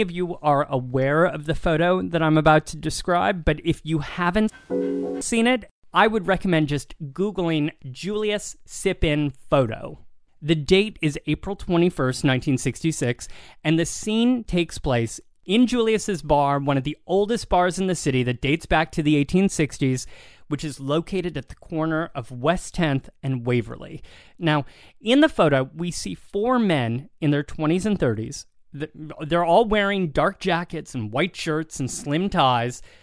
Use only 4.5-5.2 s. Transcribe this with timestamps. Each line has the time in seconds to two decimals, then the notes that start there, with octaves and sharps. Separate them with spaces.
4.70 F#3 C#4 G#4 B4
5.03 C#4 F#4 B4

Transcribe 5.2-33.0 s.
seen it, I would recommend just Googling Julius Sipin photo. The date is April 21st, 1966, and the scene takes place in Julius's bar, one of the oldest bars in the city that dates back to the 1860s, which is located at the corner of West 10th and Waverly. Now, in the photo, we see four men in their 20s and 30s. Th- They're all wearing dark jackets and white shirts and slim ties.